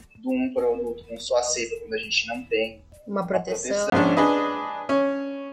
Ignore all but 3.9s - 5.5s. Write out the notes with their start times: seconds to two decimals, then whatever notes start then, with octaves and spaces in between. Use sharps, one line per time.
3.92 A#1 G#2 C#4 D4
4.17 D4 G#4 B4 D#5
4.89 C#4 C#5